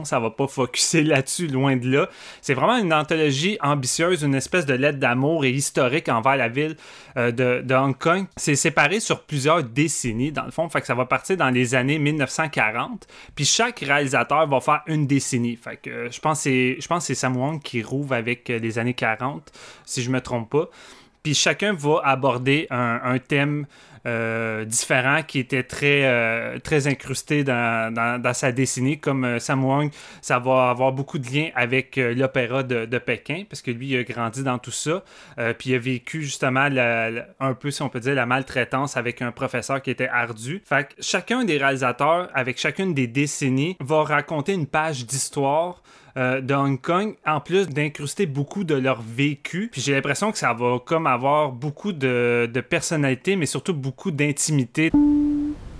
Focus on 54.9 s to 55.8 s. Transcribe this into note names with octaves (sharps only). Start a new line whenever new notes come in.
D4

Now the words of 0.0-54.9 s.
Ça va pas focuser là-dessus, loin de là. C'est vraiment une anthologie ambitieuse, une espèce de lettre d'amour et historique envers la ville euh, de, Hong Kong. C'est séparé sur plusieurs décennies, dans le fond. Fait que ça va partir dans les années 1940. Puis chaque réalisateur va faire une décennie. Fait que euh, je pense que c'est Sam Wong qui rouvre avec euh, les années 40, si je me trompe pas. Puis chacun va aborder un thème euh, différent qui était très, euh, très incrusté dans, dans, sa dessinée. Comme euh, Sam Wong, ça va avoir beaucoup de liens avec l'opéra de, de, Pékin, parce que lui, il a grandi dans tout ça. puis il a vécu justement un peu, si on peut dire, la maltraitance avec un professeur qui était ardu. Fait que chacun des réalisateurs, avec chacune des décennies, va raconter une page d'histoire euh, de Hong Kong, en plus d'incruster beaucoup de leur vécu. Puis j'ai l'impression que ça va comme avoir beaucoup de, personnalité, mais surtout beaucoup d'intimité